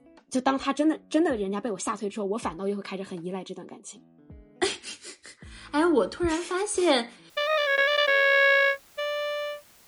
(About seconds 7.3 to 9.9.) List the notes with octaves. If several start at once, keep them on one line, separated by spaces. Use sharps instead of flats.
D5
D#5
D5
C#5
C#5
D5
D5
C#5
D5